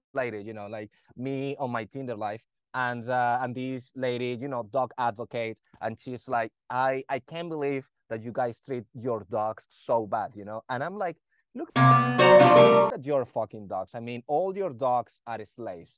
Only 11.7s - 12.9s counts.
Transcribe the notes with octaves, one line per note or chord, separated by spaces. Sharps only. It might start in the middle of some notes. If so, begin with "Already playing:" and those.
C3 A#3
B3
F#3 F#4 C5 D5 F#5 A#5
B2 F3 G3 D4 F4
G3 A3 A#4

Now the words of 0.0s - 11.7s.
lady you know like me on my tinder life and uh, and this lady, you know, dog advocate, and she's like, I I can't believe that you guys treat your dogs so bad, you know, and I'm like. Look